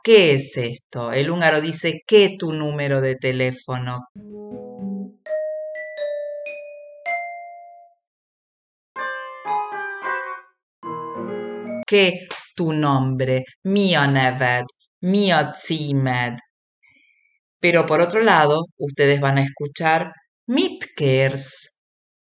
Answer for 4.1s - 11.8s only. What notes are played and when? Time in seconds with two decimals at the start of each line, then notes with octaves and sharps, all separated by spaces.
4.16 G#3
4.30 G#4
4.51 B3
4.79 G3
5.26 D#5
5.75 B6
5.97 D5
6.46 D#7
7.06 F5
8.96 C5 D5
9.45 G#4 B5 D#6
9.72 G4
10.02 F#4 B4 C5 G5
10.83 B2 E3 A#4 B5 C6
11.15 A#2 F3 G3 C5
11.28 G#4
11.64 A#3 D#5 C#7